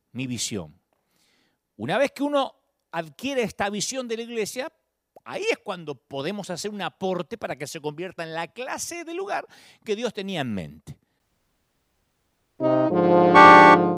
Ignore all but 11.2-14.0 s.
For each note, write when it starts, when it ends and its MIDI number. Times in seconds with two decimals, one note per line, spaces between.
12.61 12.89 48
12.61 12.89 63
12.90 13.95 44
12.90 13.95 50
12.90 13.95 53
13.35 13.74 62
13.35 13.74 67
13.35 13.74 85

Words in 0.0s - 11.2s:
mi visión. Una vez que uno adquiere esta visión de la iglesia, ahí es cuando podemos hacer un aporte para que se convierta en la clase de lugar que Dios tenía en mente.